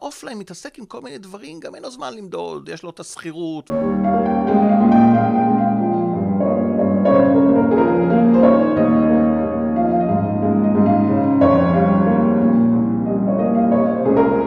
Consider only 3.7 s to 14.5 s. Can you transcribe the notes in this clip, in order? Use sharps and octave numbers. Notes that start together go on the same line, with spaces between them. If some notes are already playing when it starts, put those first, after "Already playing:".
Already playing: D#2 D#3 C#5
G3
F5
A#3
G5
G#3 G5
D#5
F5
A#2
G5
A#2 F5
G5
G#3
F5
F3
G2
C#5
A#3 D#5
G2 C#5
C#5
C#3 C5
A#4
D#2
A#4
G#4
F3 A#4
A#3
C5
D#3 C#5
D#2 D#5
A#3
D#2
F3 F5
D#5
F5
D#5
G#2 F5
G#3 F5
D#5
G#2
F5
C#3
F2 C#5
G3 F5
A#3
A#2
C2
G3 D#5
C#5
A#3 D#5
F5
D#5
C3 C#5
C5
C#2 G#4
A#4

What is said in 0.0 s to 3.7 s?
offline מתעסק עם כל מיני דברים, גם אין לו זמן למדוד, יש לו את השכירות